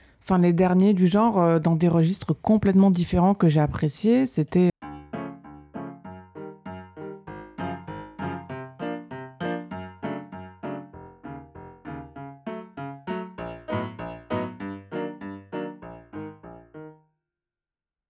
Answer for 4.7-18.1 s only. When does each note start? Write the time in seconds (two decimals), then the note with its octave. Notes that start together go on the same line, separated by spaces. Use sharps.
4.82 D2
5.13 C#3 F3 A3 C#4
5.44 D2
5.74 C#3 F3 A3 C#4
6.04 F#2
6.35 D#3 G3
6.66 F#2
6.96 D#3 G3
7.27 G#1
7.58 F#2 C#3 F3
7.87 G#1
8.19 F#2 C#3 F3
8.49 C3
8.79 F3 A#3 D4
9.11 C3
9.40 F3 A#3 D4
9.71 F#2
10.03 C#3 F#3 A3 D4
10.32 F#2
10.63 C#3 F#3 A3 D4
10.93 F1
11.24 D#2 C#3
11.55 F1
11.85 D#2 C#3
12.16 C#3
12.46 F#3 A3
12.77 C#3
13.07 F#3 A3
13.38 A#1
13.68 A2 F#3 B3 D#4
13.99 A#1
14.30 A2 F#3 B3 D#4
14.60 G2
14.91 D#3 F#3 A#3 D4
15.21 G2
15.52 D#3 F#3 A#3 D4
15.82 A#1
16.13 G#2 D#3
16.43 A#1
16.74 D#3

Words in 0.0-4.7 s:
Enfin, les derniers du genre, euh, dans des registres complètement différents que j'ai appréciés, c'était